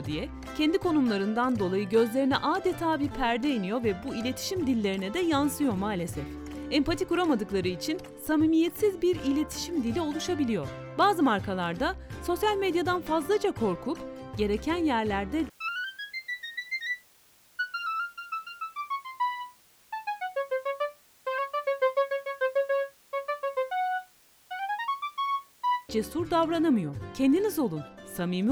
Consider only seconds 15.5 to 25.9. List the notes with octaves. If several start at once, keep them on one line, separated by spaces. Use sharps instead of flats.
E6
F6
F#6
G6
G#6
C7
B6
A#6
B6
C7
A#6
B6
F#6
F6
E6
F6
F6
E6
F6
E6
D6
C#6
C6
B5
A5
G#5
F#5
C#5
C5
C#5
D5
C5
C#5
D5
C#5
C5
C#5
C#5
C#5
C5
C#5
C#5
C#5
D5
C#5
C5
F#5
F#5
G5
G#5
A#5
C#6
D6
C#6
B5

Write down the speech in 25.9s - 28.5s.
cesur davranamıyor. Kendiniz olun, samimi